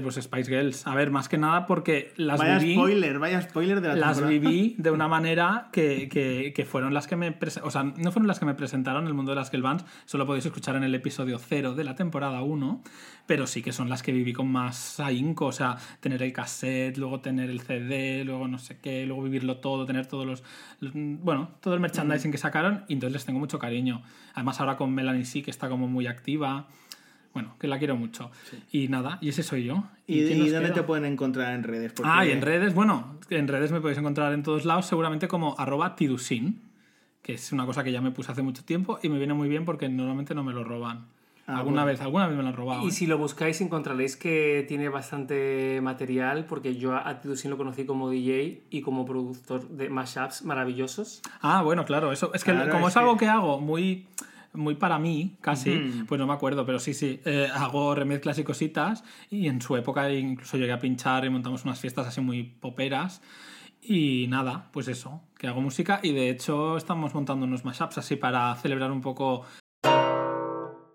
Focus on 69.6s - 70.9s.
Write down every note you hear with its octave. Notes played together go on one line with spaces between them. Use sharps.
C3 E3 A4 C#5 D#5 A#5